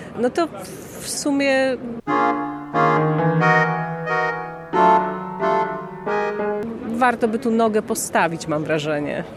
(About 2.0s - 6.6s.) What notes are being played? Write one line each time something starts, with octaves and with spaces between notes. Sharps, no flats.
D3 A#3 C#4 F4 G#4
D#3 A#3 C#4 F4 G#4
D#3
E3
F#4 A#4 D#5
F#4 A#4 D#5
F#3 A3 D4 F4 A4
G3 A3 D4 F4 A4
G#3 G4 A#4 D#5 G#5
G#3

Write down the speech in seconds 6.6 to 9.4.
warto by tu nogę postawić, mam wrażenie.